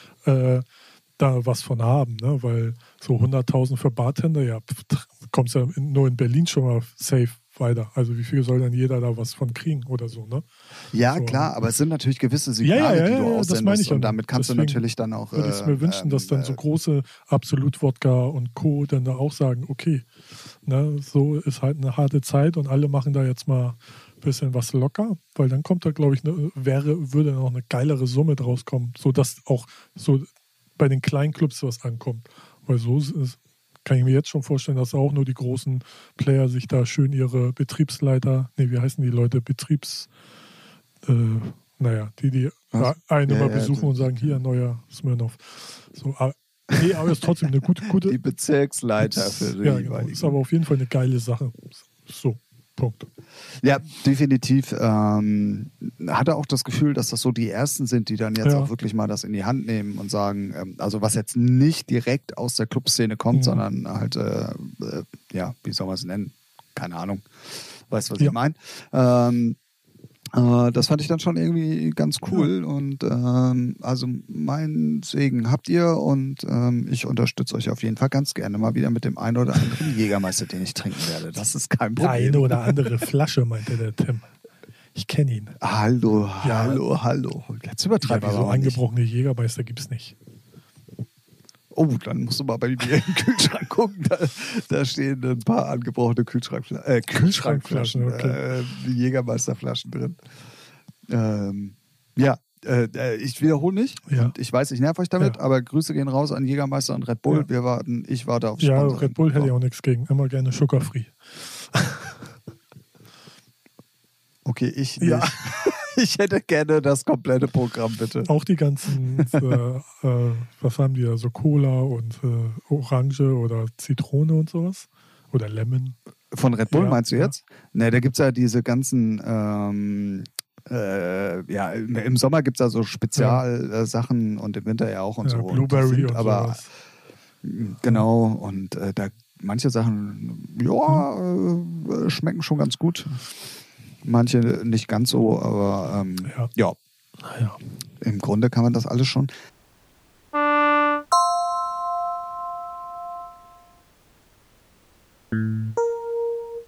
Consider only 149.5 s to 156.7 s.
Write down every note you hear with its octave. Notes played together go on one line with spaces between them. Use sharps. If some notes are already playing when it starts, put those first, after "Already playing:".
D4
F5 C6 E6
A2
A#4